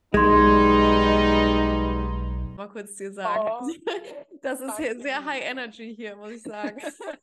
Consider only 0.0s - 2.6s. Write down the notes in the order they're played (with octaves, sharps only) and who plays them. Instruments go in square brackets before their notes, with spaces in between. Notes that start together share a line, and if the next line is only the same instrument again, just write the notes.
[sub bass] B1 [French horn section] G3 B3 D#4 [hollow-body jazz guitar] G#3 [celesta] C6 G#6